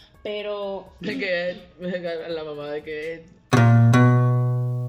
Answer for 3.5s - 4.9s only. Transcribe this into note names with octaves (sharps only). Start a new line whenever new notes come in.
B2
A#2
B2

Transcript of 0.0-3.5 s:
Pero De que la mamá de que